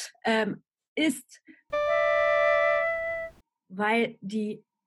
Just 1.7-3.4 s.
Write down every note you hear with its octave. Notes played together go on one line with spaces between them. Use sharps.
D5
E5